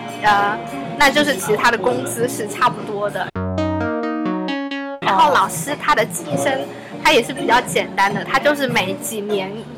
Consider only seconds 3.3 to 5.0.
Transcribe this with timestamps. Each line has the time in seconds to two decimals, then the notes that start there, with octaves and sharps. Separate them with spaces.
3.35 F#2
3.58 D#4
3.80 A#3
4.03 D#4
4.25 F#3
4.48 C#4
4.71 C#4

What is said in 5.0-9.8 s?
然后老师他的晋升，他也是比较简单的，他就是每几年。